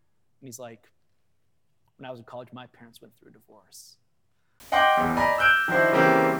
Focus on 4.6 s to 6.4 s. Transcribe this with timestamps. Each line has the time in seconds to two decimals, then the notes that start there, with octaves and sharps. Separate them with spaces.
4.72 D#5 F#5 G5 C6 D6 G6
4.97 F#1 E2
5.17 D5 D#5 G#5 A#5 B5
5.38 E6 F#6 G6 D7 E7
5.68 D#3 F3 D4 E4 F#4 C5
5.92 C#3 E3 G3 A#3 C4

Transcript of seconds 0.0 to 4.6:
And he's like, when I was in college, my parents went through a divorce.